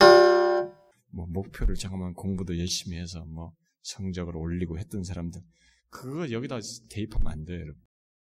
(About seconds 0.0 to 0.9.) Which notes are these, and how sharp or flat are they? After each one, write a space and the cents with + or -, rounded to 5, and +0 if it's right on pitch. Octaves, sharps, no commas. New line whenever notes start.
G3 +0 F4 +40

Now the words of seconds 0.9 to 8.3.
뭐 목표를 정하면 공부도 열심히 해서 뭐 성적을 올리고 했던 사람들 그거 여기다 대입하면 안 돼요, 여러분.